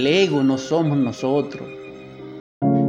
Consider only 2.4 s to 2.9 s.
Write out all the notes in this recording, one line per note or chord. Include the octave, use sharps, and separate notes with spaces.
C#3 F3 A3 C#4 F5